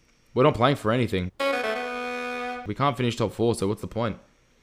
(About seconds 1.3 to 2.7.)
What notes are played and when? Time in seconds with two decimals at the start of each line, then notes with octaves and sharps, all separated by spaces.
1.40 C#4
1.52 B3
1.63 A3
1.75 B3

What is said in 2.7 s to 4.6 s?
We can't finish top four, so what's the point?